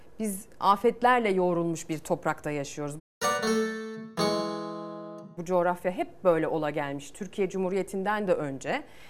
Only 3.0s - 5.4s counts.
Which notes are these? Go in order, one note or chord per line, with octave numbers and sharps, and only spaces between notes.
A#4 B4 D5 F#5
A3 A4
E3 G#3 C#6